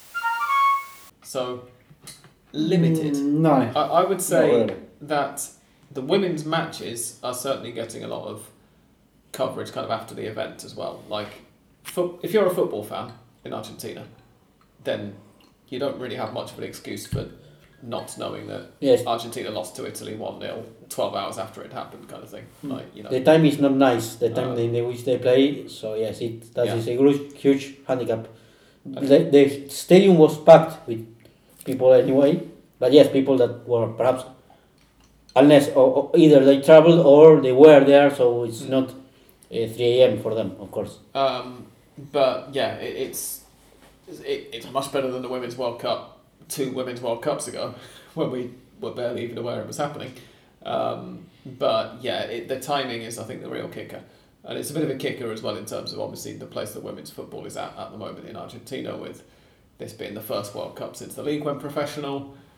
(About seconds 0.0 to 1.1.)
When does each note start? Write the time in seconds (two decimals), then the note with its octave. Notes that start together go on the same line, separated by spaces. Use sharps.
0.15 F6
0.23 A#5
0.31 F6
0.40 D6
0.48 C#6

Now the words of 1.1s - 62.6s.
So, limited. Mm, no. I, I would say really. that the women's matches are certainly getting a lot of coverage kind of after the event as well. Like, fo- if you're a football fan in Argentina, then you don't really have much of an excuse for not knowing that Yes, Argentina lost to Italy 1 0 12 hours after it happened, kind of thing. Hmm. Like, you know. the time is not nice. The time Uh, in which they play. So yes, it that Yeah. is a huge, huge handicap. The, the stadium was packed with people anyway, but yes, people that were perhaps unless or, or either they traveled or they were there, so it's Mm. not uh, 3 a.m. for them, of course. Um, but yeah, it, it's it, it's much better than the Women's World Cup two Women's World Cups ago, when we were barely even aware it was happening. Um, but yeah, it, the timing is, I think, the real kicker. And it's a bit of a kicker as well in terms of obviously the place that women's football is at at the moment in Argentina, with this being the first World Cup since the league went professional.